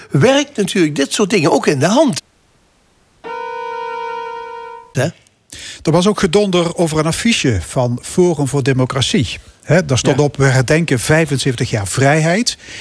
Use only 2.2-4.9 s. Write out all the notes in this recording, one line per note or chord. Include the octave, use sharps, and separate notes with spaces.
A#4 B4